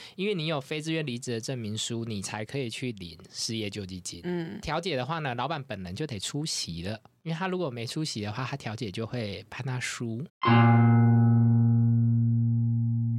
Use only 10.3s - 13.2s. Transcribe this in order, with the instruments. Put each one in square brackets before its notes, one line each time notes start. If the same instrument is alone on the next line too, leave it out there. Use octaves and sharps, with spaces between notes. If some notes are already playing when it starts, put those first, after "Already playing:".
[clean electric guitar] A#2 F#4 C6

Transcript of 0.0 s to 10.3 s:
因为你有非自愿离职的证明书，你才可以去领失业救济金。嗯，调解的话呢，老板本人就得出席了。因为他如果没出席的话，他调解就会判他输。